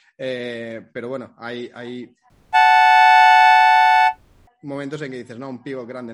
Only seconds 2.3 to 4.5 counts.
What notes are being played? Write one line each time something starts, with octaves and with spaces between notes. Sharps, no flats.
F#5 A5